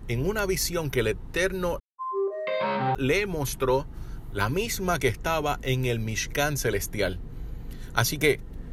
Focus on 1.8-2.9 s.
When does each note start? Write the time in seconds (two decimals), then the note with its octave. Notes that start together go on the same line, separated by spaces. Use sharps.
1.99 C6
2.13 G4
2.30 D#5
2.48 C5
2.61 G#3 C#5 A#5
2.80 C3 G5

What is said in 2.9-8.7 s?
le mostró, la misma que estaba en el Mishkan celestial. Así que